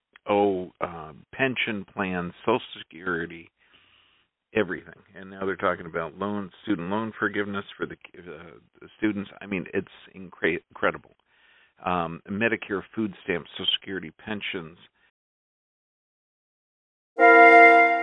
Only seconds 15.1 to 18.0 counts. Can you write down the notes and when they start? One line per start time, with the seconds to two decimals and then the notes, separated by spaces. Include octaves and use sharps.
17.19 C4 E4 A#4 F5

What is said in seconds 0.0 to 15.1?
oh, uh, pension plans, Social Security, everything. And now they're talking about loan, student loan forgiveness for the, uh, the students. I mean, it's incre- incredible. Um, Medicare, food stamps, Social Security, pensions.